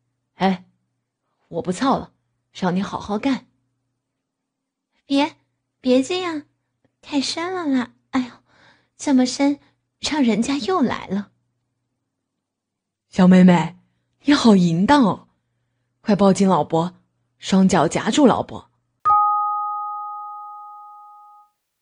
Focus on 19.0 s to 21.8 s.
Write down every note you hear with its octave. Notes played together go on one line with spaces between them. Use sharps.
G#5 D#6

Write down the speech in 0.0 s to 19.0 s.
哎，我不操了，让你好好干。别，别这样。太深了啦！哎呦，这么深，让人家又来了。小妹妹，你好淫荡哦！快抱紧老伯，双脚夹住老伯，